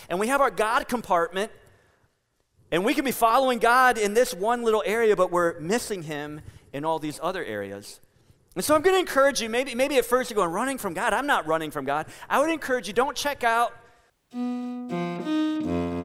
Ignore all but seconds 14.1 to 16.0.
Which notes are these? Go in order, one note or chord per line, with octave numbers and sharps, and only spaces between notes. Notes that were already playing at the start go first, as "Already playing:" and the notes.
B3
F3
D#4
F2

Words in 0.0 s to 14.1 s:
And we have our God compartment, and we can be following God in this one little area, but we're missing Him in all these other areas. And so I'm going to encourage you, maybe, maybe at first you're going, running from God. I'm not running from God. I would encourage you, don't check out,